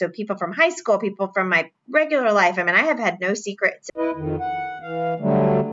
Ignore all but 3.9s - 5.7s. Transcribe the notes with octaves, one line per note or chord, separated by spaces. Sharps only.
E4 B4 D#5
F2 D#3
F#5
E3 F5
D3 F#3 G3 A3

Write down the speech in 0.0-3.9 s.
So people from high school, people from my regular life. I mean, I have had no secrets.